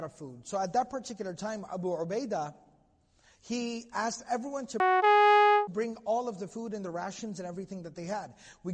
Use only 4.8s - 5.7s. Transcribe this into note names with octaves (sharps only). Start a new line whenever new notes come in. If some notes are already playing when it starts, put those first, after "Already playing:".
Already playing: F#4
G#4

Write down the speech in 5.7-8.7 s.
bring all of the food and the rations and everything that they had. We